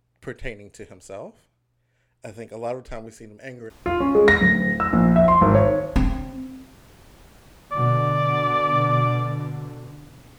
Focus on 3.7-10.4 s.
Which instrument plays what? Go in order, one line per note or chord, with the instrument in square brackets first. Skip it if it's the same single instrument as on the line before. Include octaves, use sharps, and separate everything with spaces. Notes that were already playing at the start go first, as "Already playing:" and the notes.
[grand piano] F4
C#4
G#3
A#6
D1
E6
A#1
E5
C6
G#1
C#5
[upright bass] C4
[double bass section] B2 D3 [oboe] D5